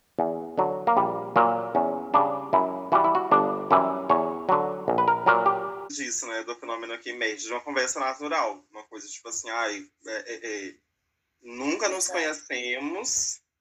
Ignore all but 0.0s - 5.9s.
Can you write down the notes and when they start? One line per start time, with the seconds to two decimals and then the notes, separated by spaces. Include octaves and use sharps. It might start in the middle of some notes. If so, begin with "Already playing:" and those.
0.19 E2
0.58 D3 F#3
0.87 A#3
0.97 A#1 G3
1.36 A#2 F#3 A#3
1.75 E2 C#4
2.14 C#3 G3 D4
2.53 F#2 E4
2.92 E3 G3 F#4
3.04 E4
3.15 F#4
3.32 G1 D4
3.71 F#2 E3 G3 E4
4.10 E2 C#5
4.49 D3 F#3
4.88 A#1
4.98 B4
5.08 A#4
5.26 A#2 F#3 A#4
5.46 G4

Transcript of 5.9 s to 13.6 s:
disso, né? Do fenômeno que emerge, de uma conversa natural. Uma coisa tipo assim, ai, é, é, é, nunca nos conhecemos